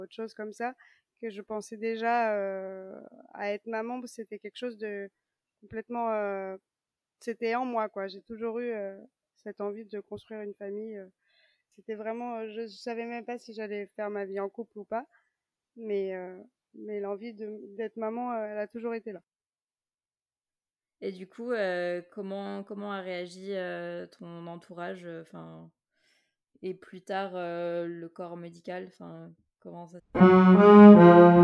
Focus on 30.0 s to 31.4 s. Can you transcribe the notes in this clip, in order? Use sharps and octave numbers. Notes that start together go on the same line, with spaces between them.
F#3
G#3
F3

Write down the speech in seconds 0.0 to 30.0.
autre chose comme ça. Que je pensais déjà à être maman, c'était quelque chose de complètement, c'était en moi, quoi. J'ai toujours eu cette envie de construire une famille. c'était vraiment, je, je, savais même pas si j'allais faire ma vie en couple ou pas, mais mais l'envie d'être maman, elle a toujours été là. Et du coup, euh, comment, comment a réagi euh, ton entourage euh, enfin, Et plus tard, le corps médical enfin, Comment ça